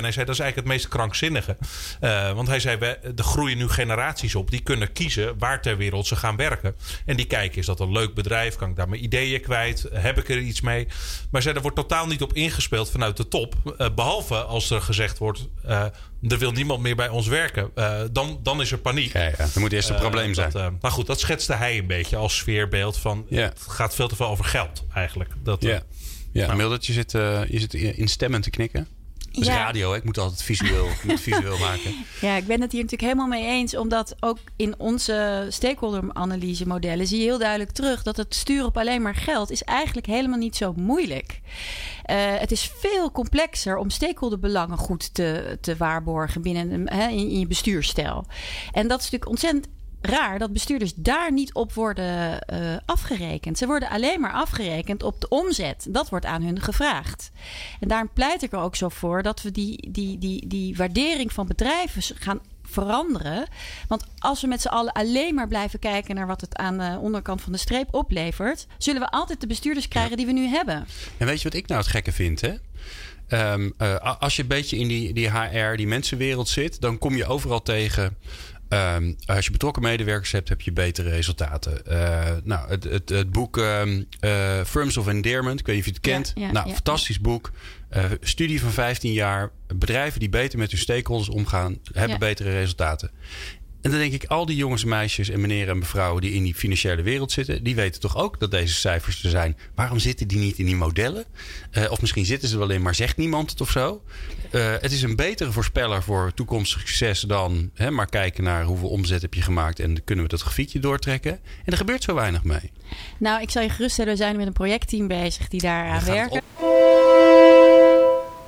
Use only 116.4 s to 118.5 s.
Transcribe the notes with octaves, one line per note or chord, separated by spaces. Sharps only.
E4 C5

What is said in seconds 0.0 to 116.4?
En hij zei dat is eigenlijk het meest krankzinnige. Uh, want hij zei, we, er groeien nu generaties op die kunnen kiezen waar ter wereld ze gaan werken. En die kijken, is dat een leuk bedrijf? Kan ik daar mijn ideeën kwijt? Heb ik er iets mee? Maar zei, er wordt totaal niet op ingespeeld vanuit de top. Uh, behalve als er gezegd wordt, uh, er wil niemand meer bij ons werken. dan, dan is er paniek. Ja, ja. Er moet eerst een probleem zijn. Dat, uh, maar goed, dat schetste hij een beetje als sfeerbeeld van Ja. het gaat veel te veel over geld eigenlijk. Dat, Ja, ja. Nou. Mildred, je zit, je zit in stemmen te knikken. Is Ja. radio, hè? ik moet altijd visueel, ik moet visueel maken. Ja, ik ben het hier natuurlijk helemaal mee eens. Omdat ook in onze stakeholder-analyse modellen zie je heel duidelijk terug dat het sturen op alleen maar geld is eigenlijk helemaal niet zo moeilijk. Uh, het is veel complexer om stakeholderbelangen goed te, te waarborgen binnen een- hè, in, in je bestuurstijl. En dat is natuurlijk ontzettend raar dat bestuurders daar niet op worden eh, afgerekend. Ze worden alleen maar afgerekend op de omzet. Dat wordt aan hun gevraagd. En daarom pleit ik er ook zo voor dat we die, die, die, die waardering van bedrijven gaan veranderen. Want als we met z'n allen alleen maar blijven kijken naar wat het aan de onderkant van de streep oplevert, zullen we altijd de bestuurders krijgen die we nu hebben. En weet je wat ik nou het gekke vind, hè? Ehm, eh, als je een beetje in die, die HR, die mensenwereld zit, dan kom je overal tegen. Ehm, als je betrokken medewerkers hebt, heb je betere resultaten. Eh, nou, het, het, het boek ehm, eh, Firms of Endearment, ik weet niet of je het kent. Ja, ja, nou, ja. fantastisch boek. Eh, studie van 15 jaar. Bedrijven die beter met hun stakeholders omgaan, hebben betere resultaten. En dan denk ik, al die jongens en meisjes en meneer en mevrouwen die in die financiële wereld zitten, die weten toch ook dat deze cijfers er zijn. Waarom zitten die niet in die modellen? Eh, of misschien zitten ze wel in, maar zegt niemand het of zo. Eh, het is een betere voorspeller voor toekomstig succes dan hè, maar kijken naar hoeveel omzet heb je gemaakt en kunnen we dat grafiekje doortrekken. En er gebeurt zo weinig mee. Nou, ik zal je geruststellen, we zijn met een projectteam bezig die daar aan werken.